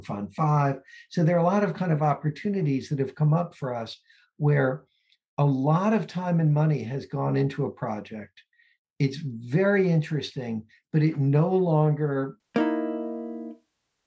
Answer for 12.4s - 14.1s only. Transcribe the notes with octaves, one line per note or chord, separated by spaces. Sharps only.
A#3 D#4 E4